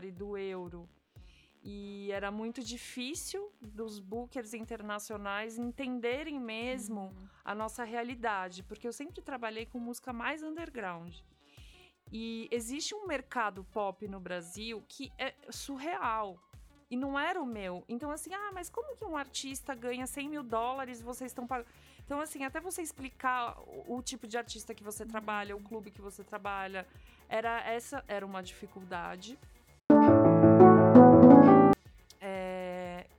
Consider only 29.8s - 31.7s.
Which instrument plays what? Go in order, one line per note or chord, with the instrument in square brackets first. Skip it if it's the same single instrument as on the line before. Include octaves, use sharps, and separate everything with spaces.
[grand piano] A3 [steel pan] D4
[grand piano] A2
E3
A2
[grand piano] A3 [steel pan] F#4
[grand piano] A2
[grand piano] E3 [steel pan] B3
[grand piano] A2
[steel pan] B3
[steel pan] C#4 [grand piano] D4
[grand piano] G4